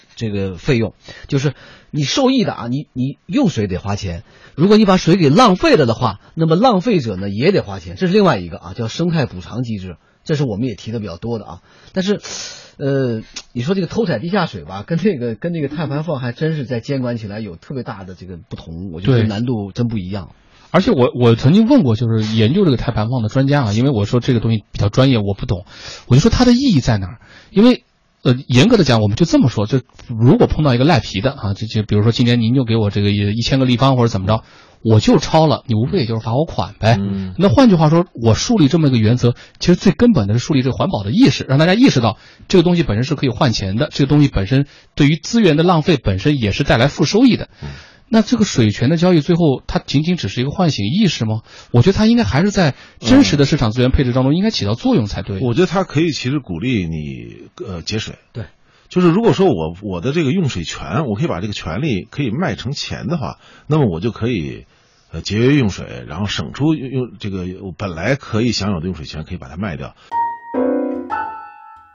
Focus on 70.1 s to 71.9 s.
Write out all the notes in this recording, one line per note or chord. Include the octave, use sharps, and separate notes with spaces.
A#5
B3 C4 D4 F4 B4 C#5
G#5 A5 E6 F#6